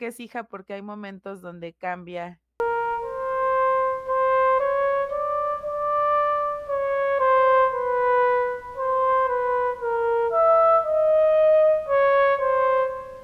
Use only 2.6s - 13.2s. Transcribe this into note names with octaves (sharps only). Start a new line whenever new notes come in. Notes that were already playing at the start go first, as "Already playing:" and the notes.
Already playing: A#4
C5
C5
C#5
D5
D5
C#5
C5
B4
C5
B4
A#4
E5
D#5
C#5
C5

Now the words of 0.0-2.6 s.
que es hija porque hay momentos donde cambia